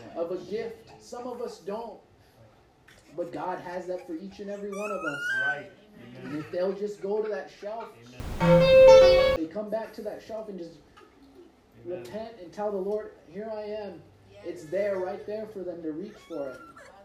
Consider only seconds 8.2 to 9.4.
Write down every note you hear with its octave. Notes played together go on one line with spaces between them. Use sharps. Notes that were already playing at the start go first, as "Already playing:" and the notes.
E3
C5
A4
F#4
C#5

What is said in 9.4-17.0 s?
they come back to that shelf and just Amen. repent and tell the Lord, Here I am. It's there, right there for them to reach for it.